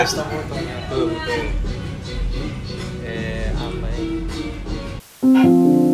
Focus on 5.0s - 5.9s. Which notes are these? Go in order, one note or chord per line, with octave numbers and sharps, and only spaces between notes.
C4
F3
D3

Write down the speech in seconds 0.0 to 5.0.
Betul, betul. Eh, apa ya?